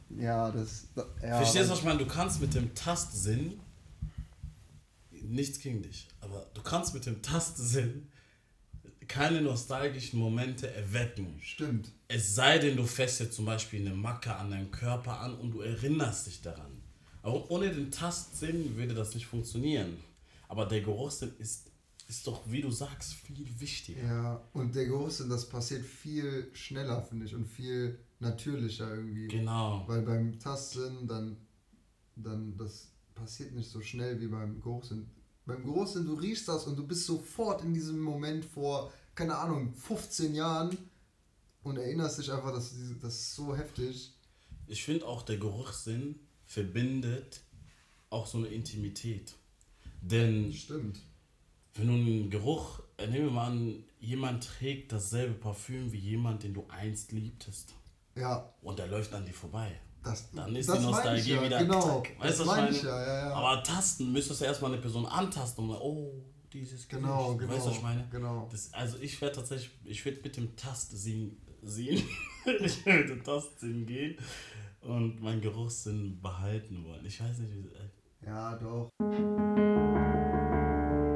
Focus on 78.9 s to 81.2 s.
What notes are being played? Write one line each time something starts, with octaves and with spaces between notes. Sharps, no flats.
G#3
G#3
G#3
G#3
D2
D2
D2
D2
D2
D3
D3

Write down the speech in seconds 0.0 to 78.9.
ja, das, ja, Verstehst du, was ich meine? Du kannst mit dem Tastsinn, nichts gegen dich, aber du kannst mit dem Tastsinn keine nostalgischen Momente erwecken. Stimmt. Es sei denn, du fässt jetzt zum Beispiel eine Macke an deinem Körper an und du erinnerst dich daran. Aber ohne den Tastsinn würde das nicht funktionieren. Aber der Geruchssinn ist ist doch, wie du sagst, viel wichtiger. Ja, und der Geruchssinn, das passiert viel schneller, finde ich, und viel natürlicher irgendwie. Genau. Weil beim Tastsinn dann, dann, das passiert nicht so schnell wie beim Geruchssinn. Beim Geruchssinn, du riechst das und du bist sofort in diesem Moment vor, keine Ahnung, 15 Jahren und erinnerst dich einfach, dass das ist so heftig. Ich finde auch, der Geruchssinn verbindet auch so eine Intimität. Denn Stimmt. wenn du einen Geruch, äh, nehmen wir mal an, jemand trägt dasselbe Parfüm wie jemand, den du einst liebtest. Ja, Und der läuft an dir vorbei. Das, Dann ist das die Nostalgie ja, wieder. Genau, das Weißt du, was meine ich ja, ja, ja. Aber tasten müsstest du erstmal eine Person antasten und oh, dieses Genau, Gericht. genau, Weißt du, was ich meine? genau. Das, also ich werde tatsächlich, ich werde mit dem Tastsinn sehen. ich werde mit dem Tastsinn gehen und meinen Geruchssinn behalten wollen. Ich weiß nicht, wie, äh, ja, doch.